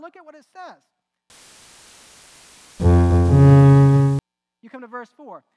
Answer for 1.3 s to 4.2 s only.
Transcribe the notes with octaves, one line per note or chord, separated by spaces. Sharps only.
F2
C#3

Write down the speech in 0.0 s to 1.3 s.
Look at what it says.